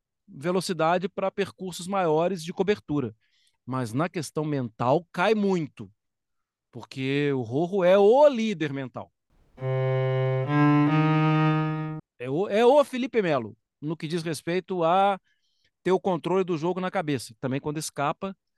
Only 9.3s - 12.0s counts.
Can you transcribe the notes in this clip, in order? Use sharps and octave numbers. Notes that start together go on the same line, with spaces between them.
C3
D3
D#3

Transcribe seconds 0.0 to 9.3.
velocidade para percursos maiores de cobertura. Mas na questão mental, cai muito. Porque o Rojo é o líder mental.